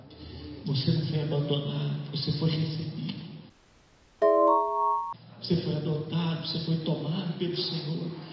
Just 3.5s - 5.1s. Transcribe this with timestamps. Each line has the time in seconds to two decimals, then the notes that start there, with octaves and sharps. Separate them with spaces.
4.22 E4 G#4 D5 E5 C6
4.47 A#5 C#6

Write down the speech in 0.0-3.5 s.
Você não foi abandonado, você foi recebido.